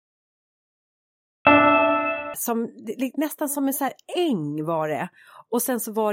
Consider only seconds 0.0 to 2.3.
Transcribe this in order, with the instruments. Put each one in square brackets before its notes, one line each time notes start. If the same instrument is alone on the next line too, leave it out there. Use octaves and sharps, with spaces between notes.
[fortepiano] D4 [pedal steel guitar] E5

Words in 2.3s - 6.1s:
som, nästan som en så här äng var det. Och sen så var